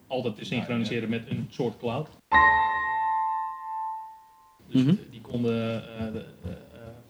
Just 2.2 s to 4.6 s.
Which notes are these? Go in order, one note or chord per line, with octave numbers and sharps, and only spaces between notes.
A5 C6 A#6